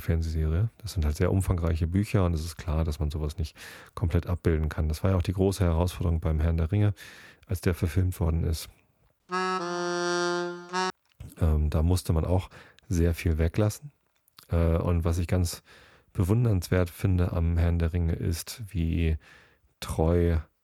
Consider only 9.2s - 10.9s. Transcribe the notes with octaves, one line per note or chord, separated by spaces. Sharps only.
F#3
F3
F#3